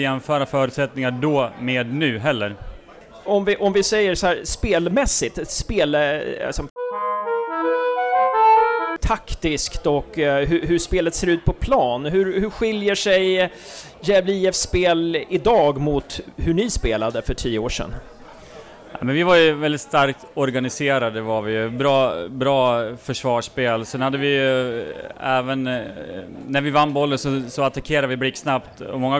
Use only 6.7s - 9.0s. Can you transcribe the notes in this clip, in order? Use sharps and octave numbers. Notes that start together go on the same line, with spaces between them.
B4
G#3
A#4
E4
B4
F#5
C5
A4
A#4
E4